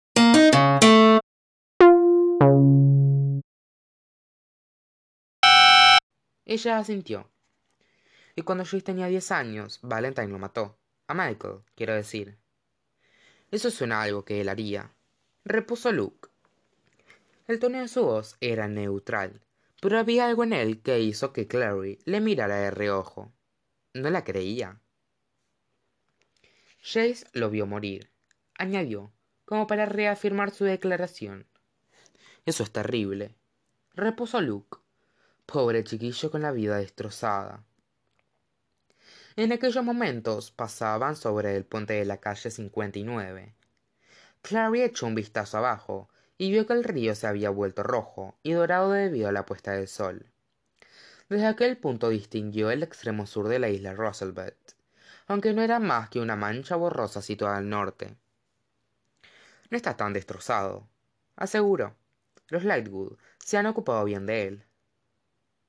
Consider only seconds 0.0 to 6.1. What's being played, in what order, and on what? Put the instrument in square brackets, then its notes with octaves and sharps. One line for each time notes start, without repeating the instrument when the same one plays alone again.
[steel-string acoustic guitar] A#3
D#4
C#3
A3
[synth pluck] F4
C#3
[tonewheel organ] F#5 G5 E6